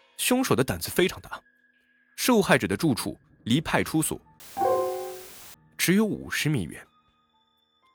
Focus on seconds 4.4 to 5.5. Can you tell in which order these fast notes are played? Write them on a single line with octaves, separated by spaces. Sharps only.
G5 F#4 C5 G#4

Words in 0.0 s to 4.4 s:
凶手的胆子非常大。受害者的住处离派出所